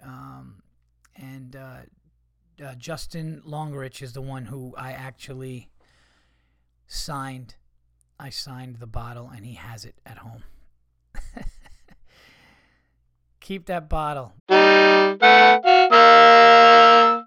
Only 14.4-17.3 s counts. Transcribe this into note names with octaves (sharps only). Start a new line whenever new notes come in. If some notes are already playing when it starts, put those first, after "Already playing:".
G3 D#4
A3 B4 F#5
F#4 F5
A#3 F5 E6